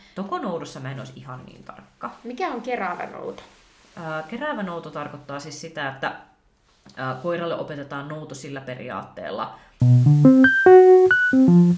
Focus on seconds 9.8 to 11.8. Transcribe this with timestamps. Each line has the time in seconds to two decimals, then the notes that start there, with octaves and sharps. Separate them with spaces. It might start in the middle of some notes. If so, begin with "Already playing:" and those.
9.82 B2
10.06 D3
10.25 C4
10.44 G6
10.66 F#4
11.11 F#6
11.33 C4
11.48 F3